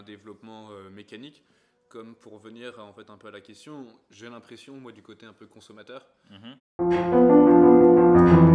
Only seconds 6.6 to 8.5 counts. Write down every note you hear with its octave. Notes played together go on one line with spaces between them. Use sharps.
F3
F3
B3
D4
F3
B3
F3
F3
F2
E3